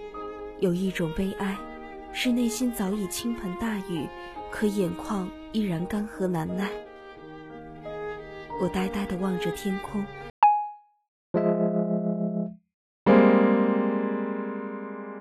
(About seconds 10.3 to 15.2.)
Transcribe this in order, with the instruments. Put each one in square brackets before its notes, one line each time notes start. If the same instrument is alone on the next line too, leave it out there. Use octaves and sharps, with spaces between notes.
[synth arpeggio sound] G#5
[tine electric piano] F3 G#3 E5
[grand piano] G3 G#3 A#3 C4 G#4